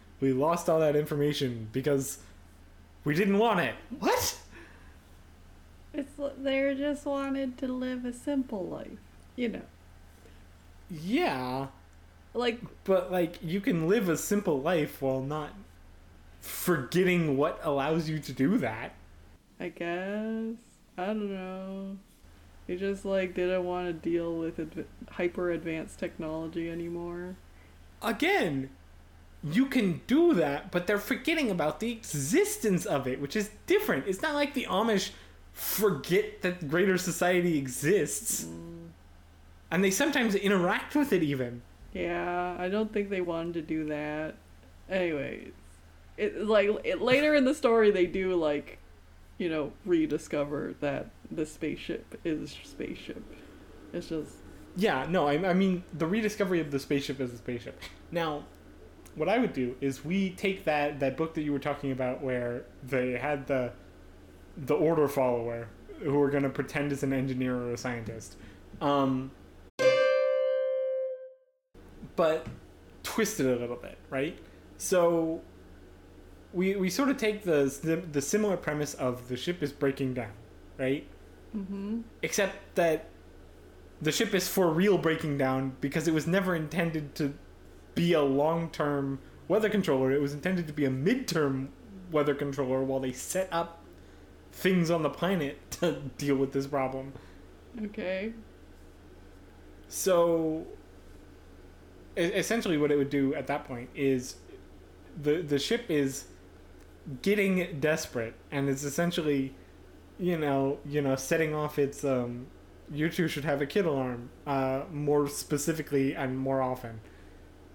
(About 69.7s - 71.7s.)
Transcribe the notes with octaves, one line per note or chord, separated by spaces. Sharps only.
C5 D5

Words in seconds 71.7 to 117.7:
but twisted a little bit, right? So we we sort of take the the, the similar premise of the ship is breaking down, right? mm-hmm. except that the ship is for real breaking down because it was never intended to be a long-term weather controller it was intended to be a mid-term weather controller while they set up things on the planet to deal with this problem Okay. so essentially what it would do at that point is the the ship is getting desperate and it's essentially you know you know setting off its um you two should have a kid alarm uh more specifically and more often.